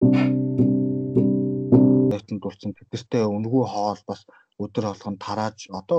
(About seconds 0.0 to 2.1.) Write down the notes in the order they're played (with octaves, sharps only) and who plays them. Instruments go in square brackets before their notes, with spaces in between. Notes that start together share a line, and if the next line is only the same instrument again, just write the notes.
[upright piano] C3 G3 D4
C3 G3 D4
C3 G3 D4
C3 G3 D4